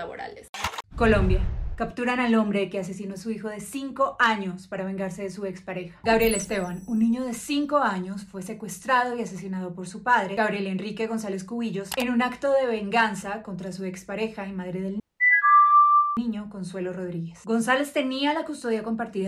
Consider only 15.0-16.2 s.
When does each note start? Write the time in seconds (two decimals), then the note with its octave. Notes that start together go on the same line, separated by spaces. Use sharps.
15.21 B6
15.32 G#6
15.43 D6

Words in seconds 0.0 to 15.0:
laborales. Colombia. Capturan al hombre que asesinó a su hijo de 5 años para vengarse de su expareja. Gabriel Esteban, un niño de 5 años, fue secuestrado y asesinado por su padre, Gabriel Enrique González Cubillos, en un acto de venganza contra su expareja y madre del